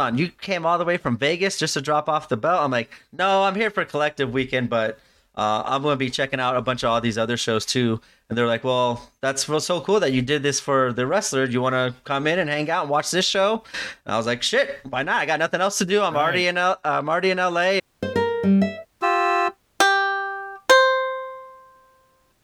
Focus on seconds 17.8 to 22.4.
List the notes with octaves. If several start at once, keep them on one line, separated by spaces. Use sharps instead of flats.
C5
A#4
G3
E5
F4 G4 E6
G4
C5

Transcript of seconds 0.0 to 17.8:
on, you came all the way from Vegas just to drop off the belt?" I'm like, "No, I'm here for collective weekend, but uh, I'm going to be checking out a bunch of all these other shows too." and they're like, "Well, that's so cool that you did this for the wrestler. Do you want to come in and hang out and watch this show?" And I was like, "Shit, why not? I got nothing else to do. I'm already in L- I'm already in LA.